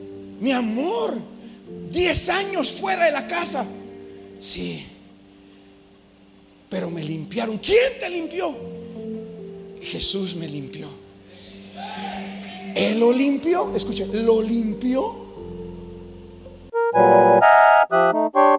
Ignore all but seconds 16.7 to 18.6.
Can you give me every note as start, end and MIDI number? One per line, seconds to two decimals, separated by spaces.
16.74 16.90 70
16.94 17.39 46
16.94 17.39 54
16.94 17.39 55
16.94 17.39 71
16.94 17.39 80
17.42 17.83 75
17.42 17.83 76
17.42 17.83 78
17.42 17.83 80
17.42 17.83 82
17.42 17.83 89
17.92 18.11 53
17.92 18.11 67
17.92 18.11 76
17.92 18.11 87
17.92 18.11 90
18.12 18.27 57
18.12 18.27 63
18.36 18.55 62
18.36 18.55 67
18.36 18.55 73
18.36 18.55 79
18.36 18.55 84
18.36 18.55 85